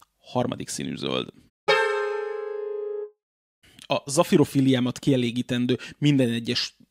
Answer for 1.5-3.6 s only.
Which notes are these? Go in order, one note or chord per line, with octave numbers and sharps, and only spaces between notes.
G#4 A4 C5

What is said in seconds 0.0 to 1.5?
harmadik színű zöld.